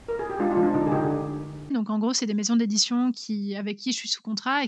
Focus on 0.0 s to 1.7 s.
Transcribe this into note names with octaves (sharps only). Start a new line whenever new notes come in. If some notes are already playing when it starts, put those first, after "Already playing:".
A#4
G#4
G4
G#3 D4 F4
D4 F4
F3
D4
D3 D#4
G#4
D3 D#4 G4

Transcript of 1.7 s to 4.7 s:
Donc en gros, c'est des maisons d'édition qui, avec qui je suis sous contrat et